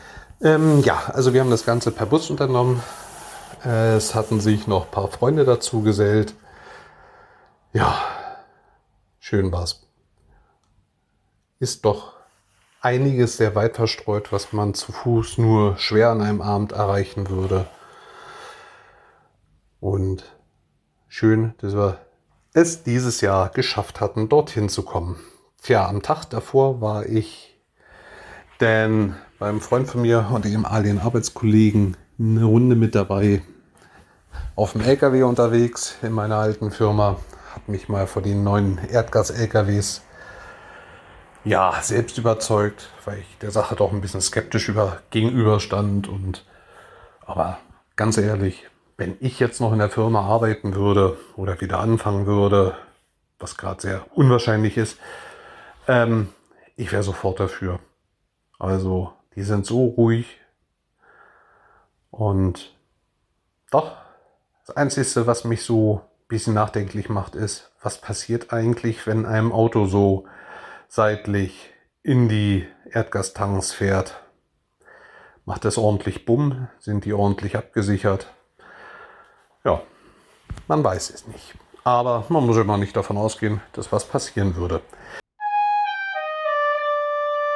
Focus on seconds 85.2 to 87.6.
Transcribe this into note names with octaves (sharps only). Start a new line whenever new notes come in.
G#5
G5
D#5
D5
D5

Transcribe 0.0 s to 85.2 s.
Ähm, ja, also wir haben das Ganze per Bus unternommen. Es hatten sich noch ein paar Freunde dazu gesellt. Ja, schön war's. Ist doch einiges sehr weit verstreut, was man zu Fuß nur schwer an einem Abend erreichen würde. Und schön, dass wir es dieses Jahr geschafft hatten, dorthin zu kommen. Tja, am Tag davor war ich denn beim Freund von mir und ehemaligen Arbeitskollegen eine Runde mit dabei auf dem LKW unterwegs in meiner alten Firma. Habe mich mal vor den neuen Erdgas-LKWs ja, selbst überzeugt, weil ich der Sache doch ein bisschen skeptisch über, gegenüberstand. Und aber ganz ehrlich, wenn ich jetzt noch in der Firma arbeiten würde oder wieder anfangen würde, was gerade sehr unwahrscheinlich ist, ähm, ich wäre sofort dafür. Also, die sind so ruhig. Und doch, das Einzige, was mich so ein bisschen nachdenklich macht, ist, was passiert eigentlich, wenn einem Auto so seitlich in die Erdgastanks fährt. Macht es ordentlich Bumm? Sind die ordentlich abgesichert? Ja, man weiß es nicht. Aber man muss immer nicht davon ausgehen, dass was passieren würde.